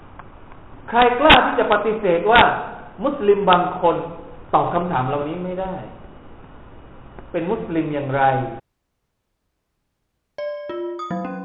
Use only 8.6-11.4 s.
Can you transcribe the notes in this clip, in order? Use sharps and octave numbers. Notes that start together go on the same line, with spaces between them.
D5
F4
D#6
F#3
C#4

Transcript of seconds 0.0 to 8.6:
ครกล้าที่จะปฏิเสธว่ามุสลิมบางคนตอบคำถามเหล่านี้ไม่ได้เป็นมุสลิมอย่างไร